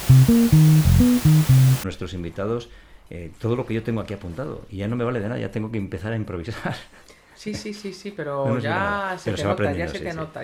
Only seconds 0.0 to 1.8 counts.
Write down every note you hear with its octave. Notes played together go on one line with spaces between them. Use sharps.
C3
A#3
D#3
F1
B3
D#3
C3